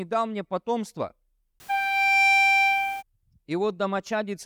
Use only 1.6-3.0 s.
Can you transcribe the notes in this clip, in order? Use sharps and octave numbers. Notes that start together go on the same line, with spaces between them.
G5